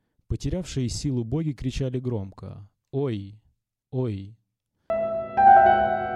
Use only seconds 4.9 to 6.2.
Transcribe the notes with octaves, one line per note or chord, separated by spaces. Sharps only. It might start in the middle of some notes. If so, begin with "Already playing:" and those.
Already playing: E5
G5
F#5
E5
F#5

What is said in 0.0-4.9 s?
потерявшие силу боги кричали громко «Ой! Ой!».